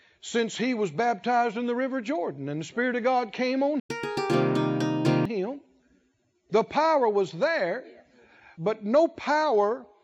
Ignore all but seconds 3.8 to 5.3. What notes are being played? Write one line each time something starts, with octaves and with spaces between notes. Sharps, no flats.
A#4
G#4
G4
C3 D#3 G3 A#3 F4
D#4
D#4
C3 D#3 G3 A#3 F4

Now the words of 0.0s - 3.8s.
since he was baptized in the River Jordan and the Spirit of God came on